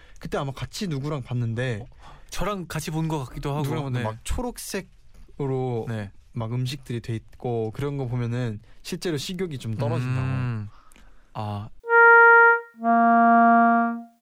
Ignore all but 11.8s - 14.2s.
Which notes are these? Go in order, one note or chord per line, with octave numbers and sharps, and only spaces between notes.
A#4
A#3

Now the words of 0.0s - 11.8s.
그때 아마 같이 누구랑 봤는데 저랑 같이 본것 같기도 하고. 누구랑 네. 막 초록색으로 네. 막 음식들이 돼 있고 그런 거 보면은 실제로 식욕이 좀 떨어진다고. 음. 아